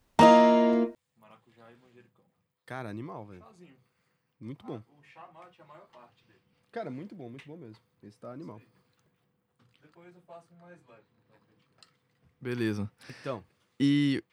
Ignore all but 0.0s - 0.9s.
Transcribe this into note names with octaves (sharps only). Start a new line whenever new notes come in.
A#3 E4 F4 D#5 A#5